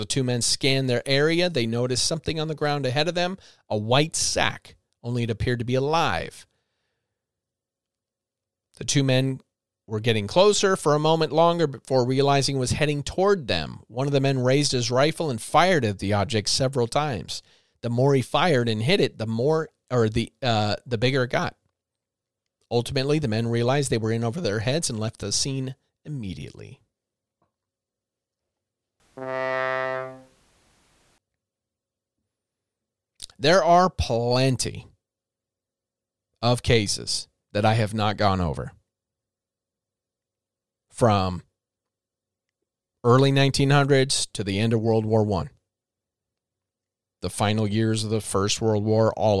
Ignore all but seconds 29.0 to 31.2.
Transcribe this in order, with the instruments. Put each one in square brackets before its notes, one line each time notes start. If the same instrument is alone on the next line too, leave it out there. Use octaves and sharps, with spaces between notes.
[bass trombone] C3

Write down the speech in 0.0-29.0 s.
two men scanned their area, they noticed something on the ground ahead of them a white sack only it appeared to be alive. The two men were getting closer for a moment longer before realizing it was heading toward them. One of the men raised his rifle and fired at the object several times. The more he fired and hit it, the more or the uh, the bigger it got. Ultimately, the men realized they were in over their heads and left the scene immediately.